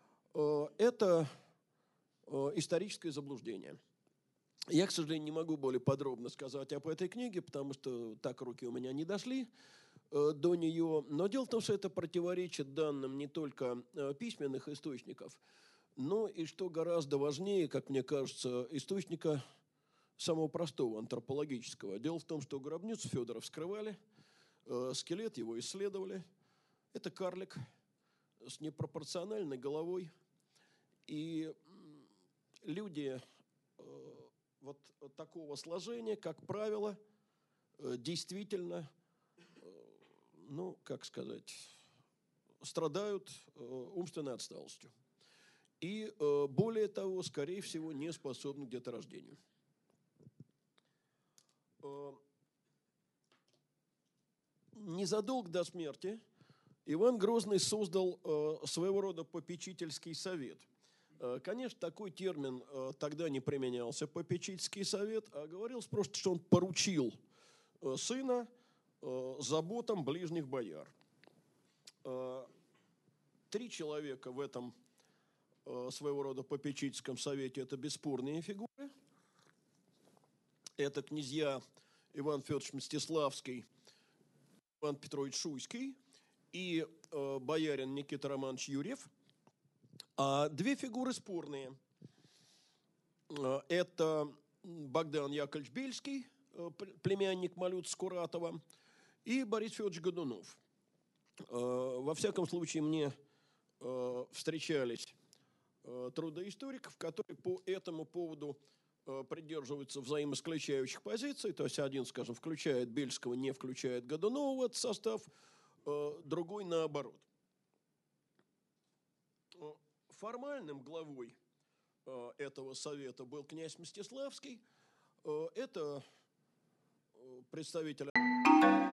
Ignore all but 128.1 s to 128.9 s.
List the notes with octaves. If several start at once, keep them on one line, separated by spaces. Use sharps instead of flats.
B3
C#4 D#4 F4 G5 A#5
G3 B4 C#5 F5 C#6 F#6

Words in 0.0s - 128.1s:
это историческое заблуждение. Я, к сожалению, не могу более подробно сказать об этой книге, потому что так руки у меня не дошли до нее. Но дело в том, что это противоречит данным не только письменных источников, ну и что гораздо важнее, как мне кажется, источника самого простого, антропологического. Дело в том, что гробницу Федора вскрывали, э, скелет его исследовали. Это карлик с непропорциональной головой. И люди э, вот такого сложения, как правило, э, действительно, э, ну, как сказать, страдают э, умственной отсталостью и, э, более того, скорее всего, не способны к деторождению. Э, незадолго до смерти Иван Грозный создал э, своего рода попечительский совет. Э, конечно, такой термин э, тогда не применялся, попечительский совет, а говорилось просто, что он поручил э, сына заботам ближних бояр. Три человека в этом своего рода попечительском совете– это бесспорные фигуры. Это князья Иван Федорович Мстиславский, Иван Петрович Шуйский и боярин Никита Романович Юрьев. А две фигуры спорные. Э, это Богдан Яковлевич Бельский, э, племянник Малюта Скуратова, и Борис Федорович Годунов. Во всяком случае, мне встречались труды историков, которые по этому поводу придерживаются взаимоисключающих позиций, то есть один, скажем, включает Бельского, не включает Годунова в этот состав, другой наоборот. Э, формальным главой этого совета был князь Мстиславский. Это представитель